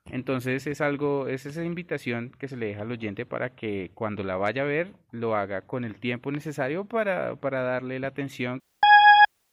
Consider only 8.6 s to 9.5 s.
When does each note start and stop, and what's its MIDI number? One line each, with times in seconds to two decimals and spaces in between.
8.83 9.24 80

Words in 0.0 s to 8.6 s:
Entonces es algo, es esa invitación que se le deja al oyente para que cuando la vaya a ver lo haga con el tiempo necesario para, para darle la atención